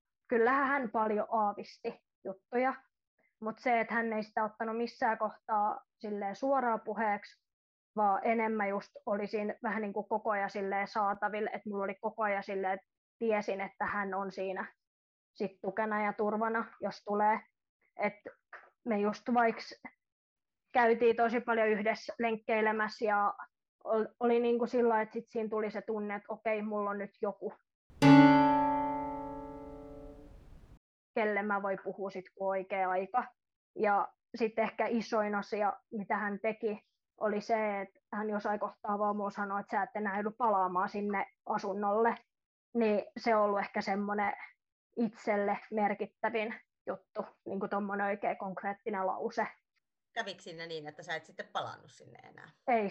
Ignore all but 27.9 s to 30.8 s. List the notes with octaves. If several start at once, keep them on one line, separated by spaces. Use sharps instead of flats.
D3 C#4 D4